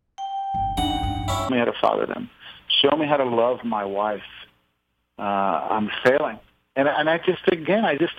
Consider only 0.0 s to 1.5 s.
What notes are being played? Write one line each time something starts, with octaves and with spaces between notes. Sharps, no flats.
G5
G1
D4 D#4 F#5
G2
C#4 E4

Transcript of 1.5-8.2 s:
me how to father them. Show me how to love my wife. Uh, I'm failing. And, and I just, again, I just